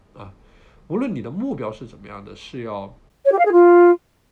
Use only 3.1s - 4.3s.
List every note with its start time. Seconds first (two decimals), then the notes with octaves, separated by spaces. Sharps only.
3.25 C#5
3.32 G4
3.39 F5
3.45 G#4
3.52 F4